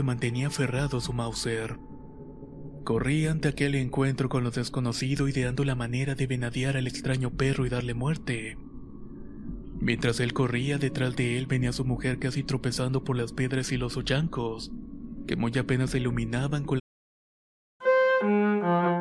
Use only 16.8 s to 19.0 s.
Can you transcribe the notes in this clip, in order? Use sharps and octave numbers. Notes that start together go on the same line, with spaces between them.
C5
G#3
F3